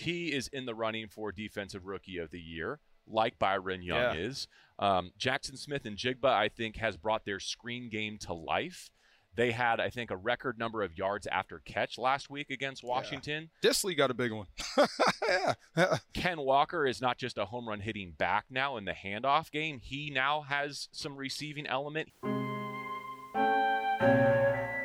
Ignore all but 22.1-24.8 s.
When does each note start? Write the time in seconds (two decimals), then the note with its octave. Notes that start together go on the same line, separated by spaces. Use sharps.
22.23 C3 G#3 C6
23.34 A3 C#4 G5
24.00 A#1 C3 C#5
24.54 B6